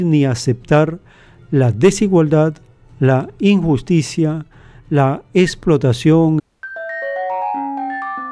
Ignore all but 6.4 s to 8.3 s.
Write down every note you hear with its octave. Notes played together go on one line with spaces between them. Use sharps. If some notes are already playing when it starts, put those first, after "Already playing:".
G6
E5
A#6
C#5
F#5
A#5
G#5
C#4
G5
A6
D6
C4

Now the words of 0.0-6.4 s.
ni aceptar la desigualdad, la injusticia, la explotación,